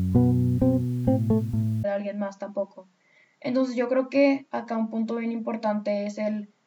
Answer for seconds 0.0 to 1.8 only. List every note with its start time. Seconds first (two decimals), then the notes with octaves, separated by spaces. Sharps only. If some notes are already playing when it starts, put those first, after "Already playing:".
Already playing: F#2
0.15 B2 B3
0.62 B2 C4
1.07 A2 C4
1.30 A3
1.53 A2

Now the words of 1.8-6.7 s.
de alguien más tampoco. Entonces yo creo que acá un punto bien importante es el